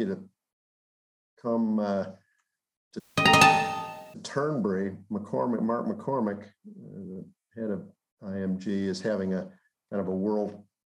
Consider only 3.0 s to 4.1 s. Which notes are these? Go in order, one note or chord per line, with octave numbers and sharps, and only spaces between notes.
D#5
A#5
D#5
A5